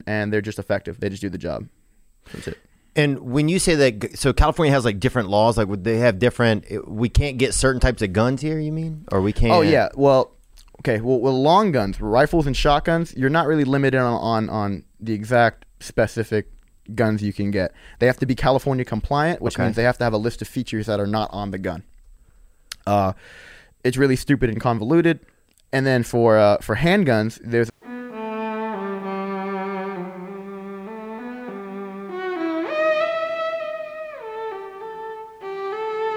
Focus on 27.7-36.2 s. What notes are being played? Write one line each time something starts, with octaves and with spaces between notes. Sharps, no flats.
B3
A3
G3
G3
F#3
G3
A3
B3
G3
F#4
E4
D#5
E5
D#5
A4
G4
A4
G4
A4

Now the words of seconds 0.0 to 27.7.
and they're just effective. They just do the job. That's it. And when you say that, so California has like different laws. Like, would they have different? We can't get certain types of guns here. You mean, or we can't? Oh yeah. Well, okay. Well, well, long guns, rifles, and shotguns, you're not really limited on on, on the exact specific guns you can get. They have to be California compliant, which Okay. means they have to have a list of features that are not on the gun. Uh, it's really stupid and convoluted. And then for uh, for handguns, there's